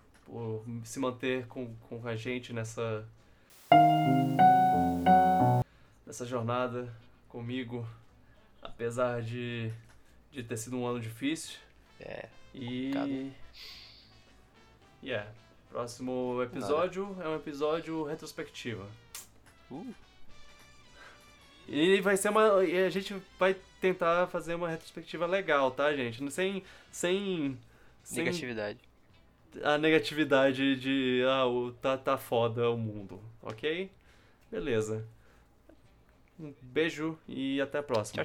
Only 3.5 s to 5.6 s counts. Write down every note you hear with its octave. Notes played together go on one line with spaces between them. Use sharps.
D#3 F5
C3
F#3 F#5
F2
F#3 F#5
B2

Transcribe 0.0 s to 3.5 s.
por se manter com, com a gente nessa,